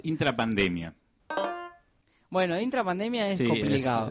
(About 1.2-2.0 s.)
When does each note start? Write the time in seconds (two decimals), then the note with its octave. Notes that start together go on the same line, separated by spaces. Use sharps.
1.30 D#4
1.37 G3
1.44 F4